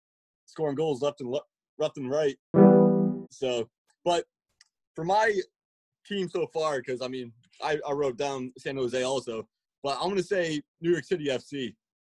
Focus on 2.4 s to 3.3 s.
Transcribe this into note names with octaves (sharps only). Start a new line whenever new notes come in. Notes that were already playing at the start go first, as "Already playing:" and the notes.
E3 G3 B3